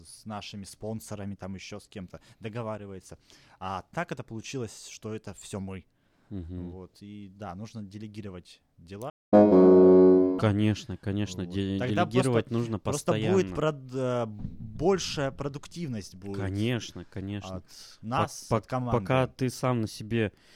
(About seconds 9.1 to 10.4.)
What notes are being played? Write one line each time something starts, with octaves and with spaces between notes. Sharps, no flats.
G#2
F#2